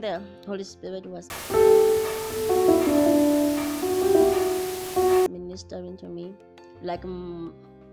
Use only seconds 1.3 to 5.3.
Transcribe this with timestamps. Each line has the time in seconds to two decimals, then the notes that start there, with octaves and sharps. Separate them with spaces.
1.50 G4
1.54 A4
2.30 A4
2.49 F#4
2.68 E4
2.87 D4
3.06 E4
3.82 F#4
4.01 G4
4.15 E4
4.21 F#4
4.96 F#4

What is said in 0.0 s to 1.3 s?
the holy spirit was